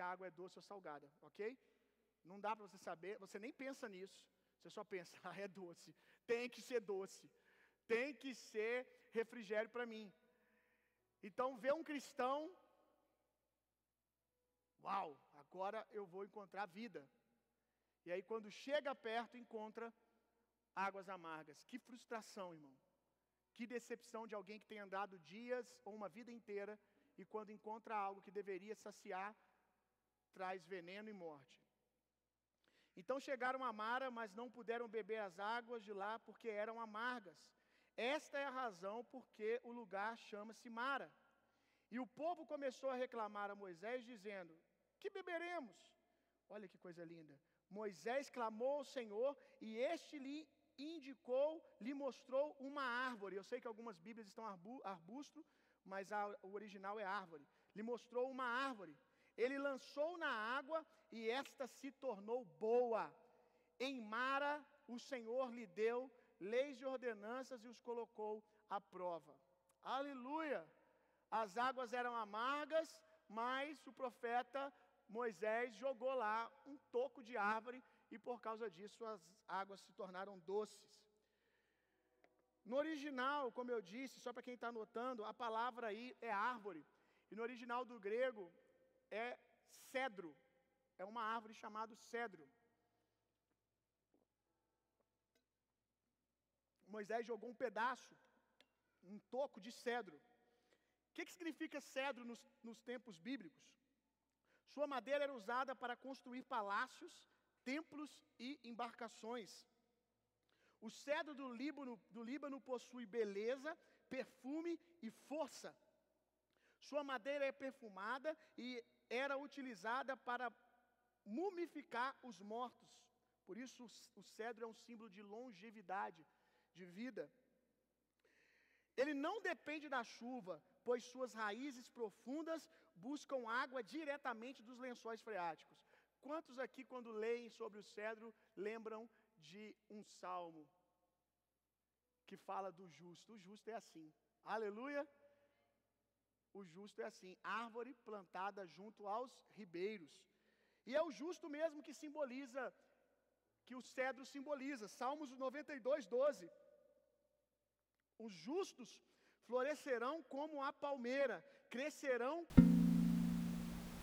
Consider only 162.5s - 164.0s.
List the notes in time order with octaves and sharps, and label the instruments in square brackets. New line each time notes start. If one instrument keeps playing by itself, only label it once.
[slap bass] F3 A#3 C4